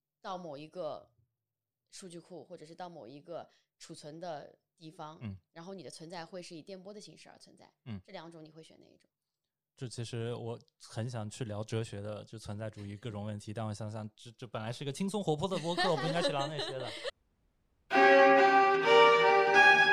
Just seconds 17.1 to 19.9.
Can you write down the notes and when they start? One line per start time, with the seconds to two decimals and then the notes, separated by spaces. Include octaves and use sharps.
17.91 C#4 G4
18.37 G4
18.84 A#4 D5
19.24 G4
19.54 G#5